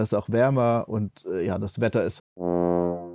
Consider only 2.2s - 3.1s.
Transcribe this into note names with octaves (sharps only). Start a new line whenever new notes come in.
F2